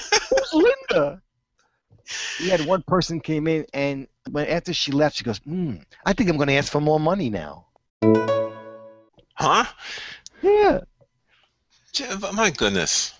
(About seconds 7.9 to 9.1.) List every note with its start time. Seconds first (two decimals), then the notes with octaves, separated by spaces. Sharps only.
8.02 A2 E4
8.15 B4
8.28 C#5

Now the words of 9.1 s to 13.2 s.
Huh? Yeah. My goodness.